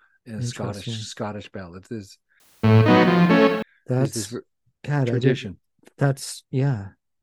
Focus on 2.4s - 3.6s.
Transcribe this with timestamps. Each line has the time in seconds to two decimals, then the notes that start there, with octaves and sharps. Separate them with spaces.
2.64 A2
2.86 F#3 B3 D#4
3.08 F3
3.29 A3 C#4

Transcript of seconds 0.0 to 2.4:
in Scottish Scottish ballads. There's,